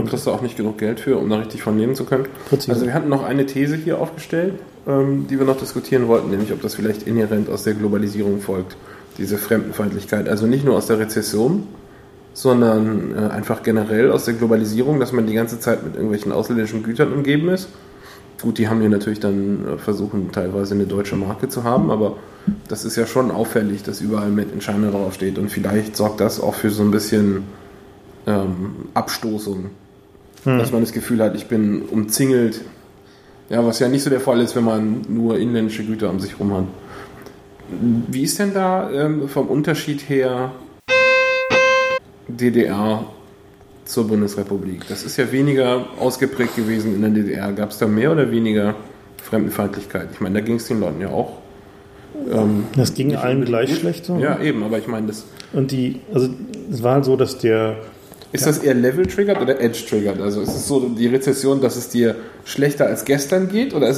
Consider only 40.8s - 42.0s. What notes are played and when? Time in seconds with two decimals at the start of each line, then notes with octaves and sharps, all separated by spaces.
40.89 C5
41.50 C5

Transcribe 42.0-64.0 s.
DDR zur Bundesrepublik? Das ist ja weniger ausgeprägt gewesen in der DDR. Gab es da mehr oder weniger Fremdenfeindlichkeit? Ich meine, da ging es den Leuten ja auch ähm, das ging allen gleich schlecht so. Ja, eben, aber ich meine das. Und die, also es war so, dass der. Ist das eher Level-triggert oder Edge-triggert? Also ist es so die Rezession, dass es dir schlechter als gestern geht oder ist